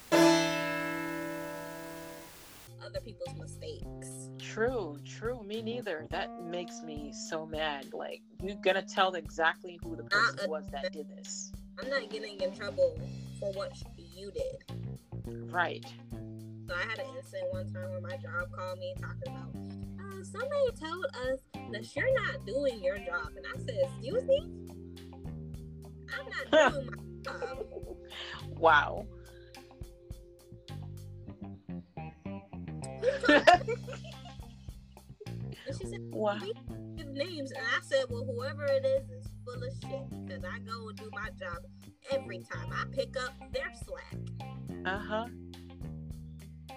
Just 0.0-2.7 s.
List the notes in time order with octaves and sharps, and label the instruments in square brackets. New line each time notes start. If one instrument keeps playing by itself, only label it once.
[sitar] E3 D4 E4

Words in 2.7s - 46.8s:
other people's mistakes. true, true. Me neither. That makes me so mad. Like, you're gonna tell exactly who the person was that did this. I'm not getting in trouble for what you did. Right. So I had an incident one time where my job called me talking about, uh, somebody told us that you're not doing your job. And I said, excuse me? I'm not doing my job. Wow. She said, wow. names. And I said, well, whoever it is is full of shit because I go and do my job every time. I pick up their slack. Uh huh.